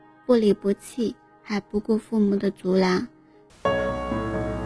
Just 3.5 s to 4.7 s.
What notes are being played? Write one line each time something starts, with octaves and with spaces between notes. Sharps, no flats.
B1 C#5
B1
A2
B1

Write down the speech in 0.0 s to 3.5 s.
不离不弃，还不顾父母的阻拦，